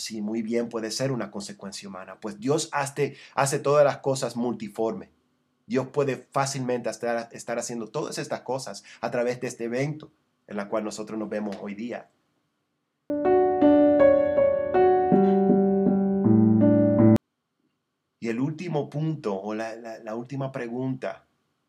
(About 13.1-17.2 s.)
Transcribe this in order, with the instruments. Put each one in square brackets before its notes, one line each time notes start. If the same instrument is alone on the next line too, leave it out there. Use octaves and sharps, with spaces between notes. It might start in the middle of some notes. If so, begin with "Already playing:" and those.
Already playing: [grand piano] D4
F#4
D4
C#5
C#5
F#4
G3
G3
G3
A2
D4
A2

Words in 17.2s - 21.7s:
Y el último punto o la, la última pregunta